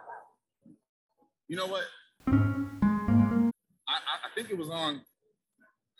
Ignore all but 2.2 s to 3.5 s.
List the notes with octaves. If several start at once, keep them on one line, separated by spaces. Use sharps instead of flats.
C4
G#2 C#4
G#3
G#2 A#3
G#3
A#3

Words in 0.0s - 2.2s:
loud. You know what?